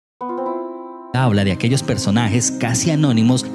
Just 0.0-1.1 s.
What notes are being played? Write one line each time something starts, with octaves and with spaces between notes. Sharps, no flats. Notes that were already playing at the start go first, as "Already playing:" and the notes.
B3
F4
C4
E4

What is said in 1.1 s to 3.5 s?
habla de aquellos personajes casi anónimos